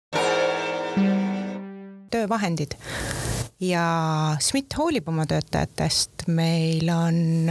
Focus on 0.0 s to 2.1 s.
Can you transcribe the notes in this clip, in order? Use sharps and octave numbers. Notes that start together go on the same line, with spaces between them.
E2 G#2 A#4
G3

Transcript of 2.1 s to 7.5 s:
töövahendid. Ja SMIT hoolib oma töötajatest, meil on